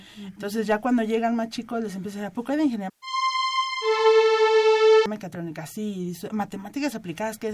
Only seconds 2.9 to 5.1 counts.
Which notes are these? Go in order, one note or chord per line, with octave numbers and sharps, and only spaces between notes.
C6
A4